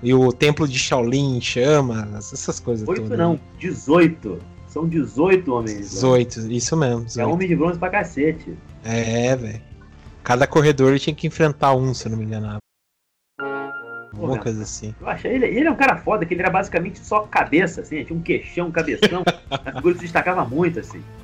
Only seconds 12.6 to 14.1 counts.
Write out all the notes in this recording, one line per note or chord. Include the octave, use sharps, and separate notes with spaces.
A2 C#3 F6
A#2